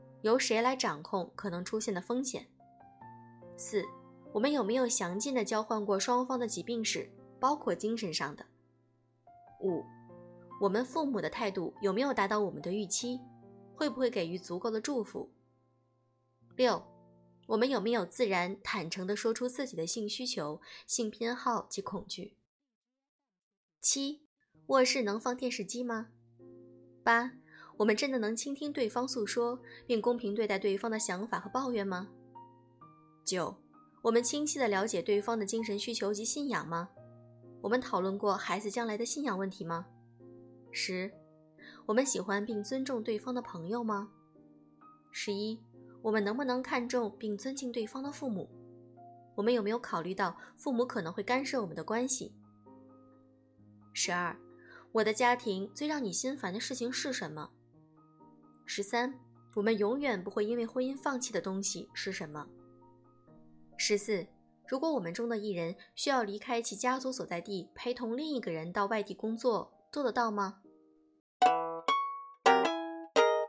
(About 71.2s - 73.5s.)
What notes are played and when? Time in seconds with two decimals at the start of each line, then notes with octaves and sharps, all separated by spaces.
71.42 E3 F#5
71.88 C#6
72.46 C3 F#3 G4 A#4
72.65 E4 G#5
73.16 G#4 A#4 D#5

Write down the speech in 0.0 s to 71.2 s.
由谁来掌控可能出现的风险？四，我们有没有详尽的交换过双方的疾病史，包括精神上的？五，我们父母的态度有没有达到我们的预期？会不会给予足够的祝福？六，我们有没有自然坦诚地说出自己的性需求、性偏好及恐惧？七，卧室能放电视机吗？八，我们真的能倾听对方诉说，并公平对待对方的想法和抱怨吗？九，我们清晰的了解对方的精神需求及信仰吗？我们讨论过孩子将来的信仰问题吗？十，我们喜欢并尊重对方的朋友吗？十一，我们能不能看重并尊敬对方的父母？我们有没有考虑到父母可能会干涉我们的关系？十二，我的家庭最让你心烦的事情是什么？十三，我们永远不会因为婚姻放弃的东西是什么？十四，如果我们中的一人需要离开其家族所在地，陪同另一个人到外地工作，做得到吗？